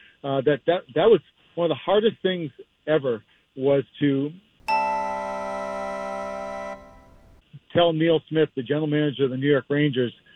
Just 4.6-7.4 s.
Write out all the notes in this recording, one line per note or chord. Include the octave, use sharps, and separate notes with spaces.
G3 C4 E5 A5